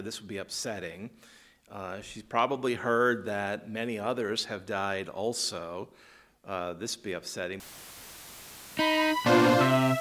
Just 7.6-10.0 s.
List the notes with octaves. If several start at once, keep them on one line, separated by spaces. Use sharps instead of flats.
D#4 B5
A#2 B3 D4 F4 C5
C3 E5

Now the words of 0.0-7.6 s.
this would be upsetting. Uh, she's probably heard that many others have died also. Uh, this be upsetting.